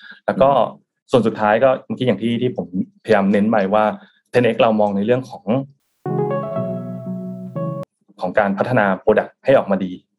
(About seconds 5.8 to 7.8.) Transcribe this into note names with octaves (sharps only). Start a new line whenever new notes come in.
C#3 E3 G#3 F#4
G#4
C#5
E5
B2 F#3 E5
B2 F#3
C#3 E3 G#3 C#5